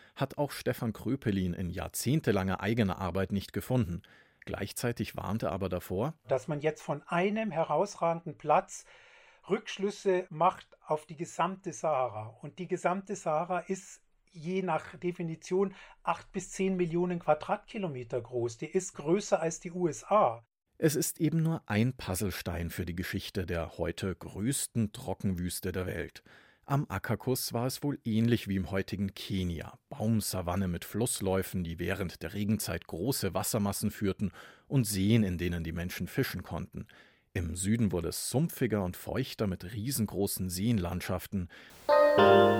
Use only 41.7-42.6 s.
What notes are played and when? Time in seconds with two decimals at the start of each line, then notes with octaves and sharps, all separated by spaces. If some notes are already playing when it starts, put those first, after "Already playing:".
41.89 D4 C5 D#5
42.18 G#2 G3 F4 A#4 A6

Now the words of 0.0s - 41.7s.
hat auch Stefan Kröpelin in jahrzehntelanger eigener Arbeit nicht gefunden. Gleichzeitig warnte er aber davor, dass man jetzt von einem herausragenden Platz Rückschlüsse macht auf die gesamte Sahara. Und die gesamte Sahara ist je nach Definition acht bis zehn Millionen Quadratkilometer groß. Die ist größer als die USA. Es ist eben nur ein Puzzlestein für die Geschichte der heute größten Trockenwüste der Welt. Am Akakus war es wohl ähnlich wie im heutigen Kenia. Baumsavanne mit Flussläufen, die während der Regenzeit große Wassermassen führten und Seen, in denen die Menschen fischen konnten. Im Süden wurde es sumpfiger und feuchter mit riesengroßen Seenlandschaften,